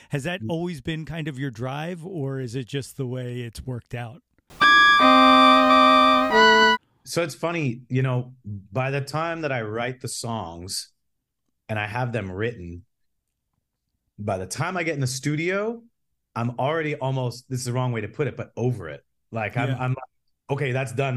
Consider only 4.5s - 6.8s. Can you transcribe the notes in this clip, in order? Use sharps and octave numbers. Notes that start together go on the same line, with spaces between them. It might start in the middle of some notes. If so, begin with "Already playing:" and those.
D6 G#6
C4 D#5
D6
A3 B5 F#6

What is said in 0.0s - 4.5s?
Has that always been kind of your drive, or is it just the way it's worked out?